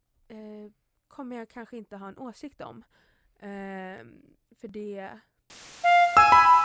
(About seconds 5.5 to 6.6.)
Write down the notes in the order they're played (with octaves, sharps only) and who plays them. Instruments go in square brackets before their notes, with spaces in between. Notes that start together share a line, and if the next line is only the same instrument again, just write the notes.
[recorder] F5
[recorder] G#5 [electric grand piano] E6
[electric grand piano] B5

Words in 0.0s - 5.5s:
eh, kommer jag kanske inte ha en åsikt om. Eh, för det